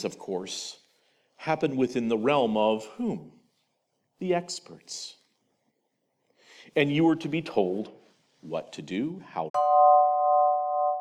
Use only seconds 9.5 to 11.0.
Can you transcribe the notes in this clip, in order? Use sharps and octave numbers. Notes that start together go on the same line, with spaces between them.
D5 F#5 C6 D#6